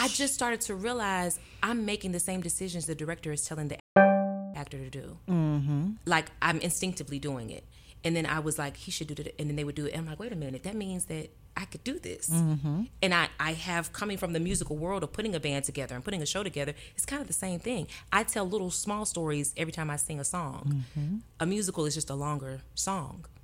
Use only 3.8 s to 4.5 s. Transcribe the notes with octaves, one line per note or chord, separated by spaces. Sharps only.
G3 D5 G5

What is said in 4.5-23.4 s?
actor to do. Mm-hmm. Like I'm instinctively doing it. And then I was like, he should do it. And then they would do it. And I'm like, wait a minute. That means that I could do this. Mm-hmm. And I, I have, coming from the musical world of putting a band together and putting a show together, it's kind of the same thing. I tell little small stories every time I sing a song. Mm-hmm. A musical is just a longer song.